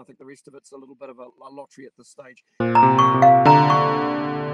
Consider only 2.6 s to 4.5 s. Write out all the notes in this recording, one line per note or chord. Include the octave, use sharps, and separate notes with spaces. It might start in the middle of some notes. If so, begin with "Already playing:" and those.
Already playing: A#2 C5
A#5
C3
C#6
C3
F5
D3 A#5
C#6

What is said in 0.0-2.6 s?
I think the rest of it's a little bit of a, lottery at this stage.